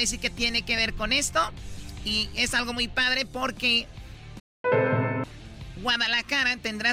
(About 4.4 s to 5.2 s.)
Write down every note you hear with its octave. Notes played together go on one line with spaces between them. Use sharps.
B4
C3 A4 C5
C3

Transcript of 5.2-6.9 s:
Guadalajara tendrá